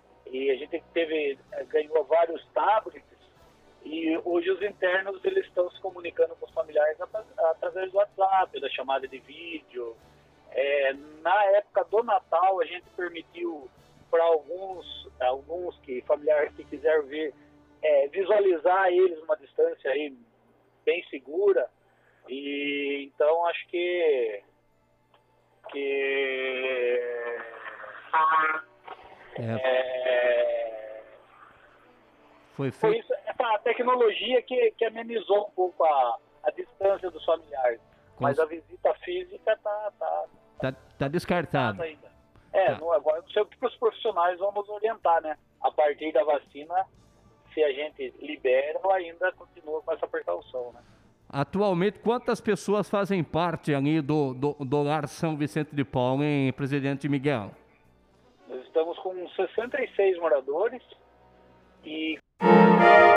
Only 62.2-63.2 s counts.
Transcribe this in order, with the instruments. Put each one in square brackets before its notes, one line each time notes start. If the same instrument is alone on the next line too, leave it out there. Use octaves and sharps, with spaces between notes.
[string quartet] F3 F#3 G#3 C#4 A4 A#4
F4 G#4 A#4 D5 D#5 F5